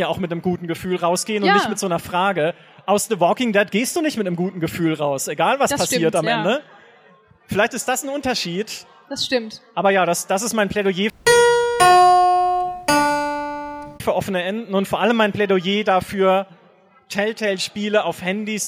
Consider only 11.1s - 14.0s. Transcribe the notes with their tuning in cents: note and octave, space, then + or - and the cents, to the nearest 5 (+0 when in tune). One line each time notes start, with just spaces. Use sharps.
A#4 +40
F#4 -45
D4 -10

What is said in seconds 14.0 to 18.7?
für offene Enden und vor allem mein Plädoyer dafür, Telltale-Spiele auf Handys